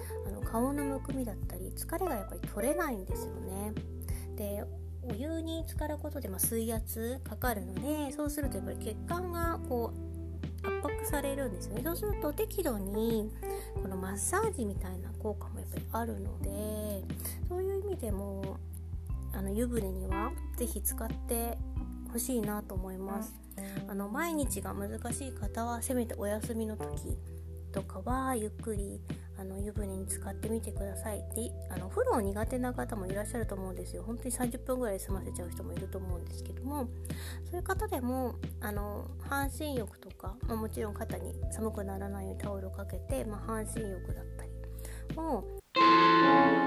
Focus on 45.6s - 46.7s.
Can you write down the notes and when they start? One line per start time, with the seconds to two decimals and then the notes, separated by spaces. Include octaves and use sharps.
45.76 E4 A4 C5
46.22 F2 C#3 C#4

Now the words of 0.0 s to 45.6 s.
あの顔のむくみだったり疲れがやっぱり取れないんですよね。でお湯に浸かることで、ま水圧かかるのでそうするとやっぱり血管がこう圧迫されるんですよねそうすると適度にこのマッサージみたいな効果もやっぱりあるのでそういう意味でもあの湯船には是非使ってほしいなと思います。あの毎日が難しい方はせめてお休みの時とかはゆっくりあの湯船に浸かってみてください。であの風呂苦手な方もいらっしゃると思うんですよ。本当に30分ぐらい済ませちゃう人もいると思うんですけども。そういう方でもあの半身浴とか、まあ、もちろん肩に寒くならないようにタオルをかけて、まあ、半身浴だったりを